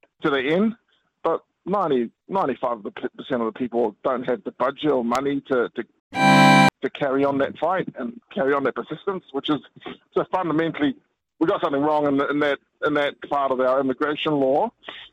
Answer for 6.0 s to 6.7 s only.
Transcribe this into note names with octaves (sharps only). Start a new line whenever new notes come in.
D3 G3 C4 E4 G5